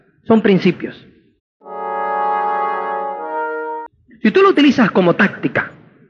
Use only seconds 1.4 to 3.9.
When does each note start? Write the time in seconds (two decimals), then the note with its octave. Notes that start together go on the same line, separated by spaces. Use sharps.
1.63 F#3 G3 A3 C#4 G#4
3.17 D#4 A#4